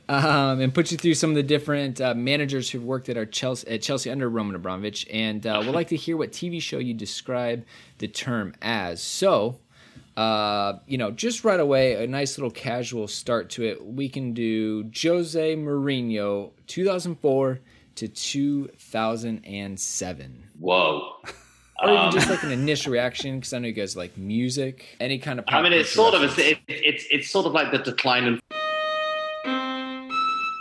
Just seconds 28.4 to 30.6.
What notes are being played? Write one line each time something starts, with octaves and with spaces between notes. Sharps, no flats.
D#5
C4
E6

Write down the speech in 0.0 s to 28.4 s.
um, and put you through some of the different uh, managers who've worked at our Chelsea at Chelsea under Roman Abramovich, and uh, we'd like to hear what TV show you describe the term as. So. Uh, you know, just right away, a nice little casual start to it. We can do Jose Mourinho, 2004 to 2007. Whoa. Or even Um, just like an initial reaction, because I know you guys like music. Any kind of. I mean, it's sort of it's, it, it's it's sort of like the decline and